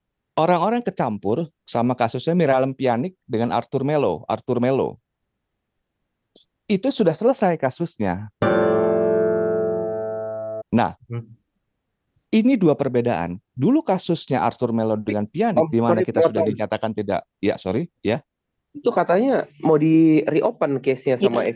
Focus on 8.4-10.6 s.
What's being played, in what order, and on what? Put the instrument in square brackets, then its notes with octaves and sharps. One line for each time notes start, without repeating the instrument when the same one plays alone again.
[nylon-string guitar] F2 G3 D5 [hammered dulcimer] A2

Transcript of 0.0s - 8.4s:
orang-orang kecampur sama kasusnya Miralem Pjanic dengan Arthur Melo, Arthur Melo. Itu sudah selesai kasusnya.